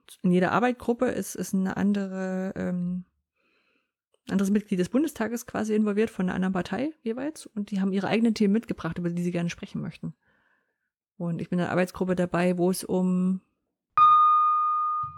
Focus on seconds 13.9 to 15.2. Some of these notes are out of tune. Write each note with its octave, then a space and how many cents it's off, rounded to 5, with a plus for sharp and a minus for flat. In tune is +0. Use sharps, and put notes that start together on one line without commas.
D#6 -25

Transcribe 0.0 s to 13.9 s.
in jeder Arbeitsgruppe ist, ist eine andere, ähm, anderes Mitglied des Bundestages quasi involviert von einer anderen Partei jeweils. Und die haben ihre eigenen Themen mitgebracht, über die sie gerne sprechen möchten. Und ich bin in der Arbeitsgruppe dabei, wo es um,